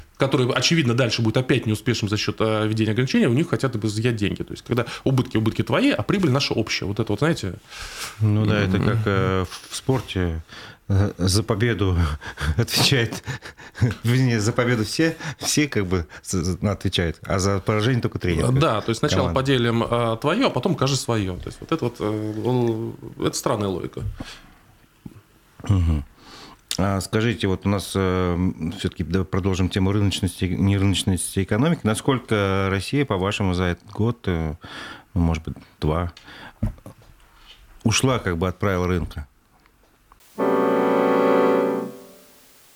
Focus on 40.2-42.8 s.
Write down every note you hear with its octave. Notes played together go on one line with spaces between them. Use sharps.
C3 F#3 G3 A3 B3 C#4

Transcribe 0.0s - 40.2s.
который, очевидно, дальше будет опять неуспешным за счет э, введения ограничений, у них хотят изъять деньги. То есть, когда убытки, убытки твои, а прибыль наша общая. Вот это вот, знаете... Ну да, это как э, в спорте э, за победу отвечает, вернее, за победу все, все как бы отвечают, а за поражение только тренер. Да, то есть сначала команда. поделим твое, а потом кажи свое. То есть вот это вот, это странная логика. Угу. А скажите, вот у нас э, все-таки продолжим тему рыночности, нерыночности экономики. Насколько Россия, по-вашему, за этот год, э, ну, может быть, два, ушла как бы от правил рынка?